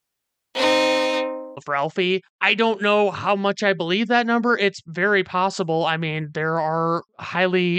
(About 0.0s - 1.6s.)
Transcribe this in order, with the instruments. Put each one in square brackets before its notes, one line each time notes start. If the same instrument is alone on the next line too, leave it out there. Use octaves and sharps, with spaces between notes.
[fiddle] C4 D#4